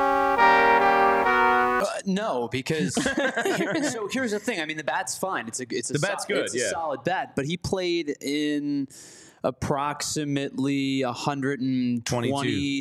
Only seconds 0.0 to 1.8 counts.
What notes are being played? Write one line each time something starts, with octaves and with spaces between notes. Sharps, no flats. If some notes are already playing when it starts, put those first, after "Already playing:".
Already playing: C#4 G4
G3 A#3 C#4 G4 A#4
G4
B3 F#4 A#4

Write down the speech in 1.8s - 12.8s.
Uh, no, because here, so here's the thing. I mean, the bat's fine. It's a it's a The bat's good, It's a yeah. solid bat, but he played in approximately 120 22.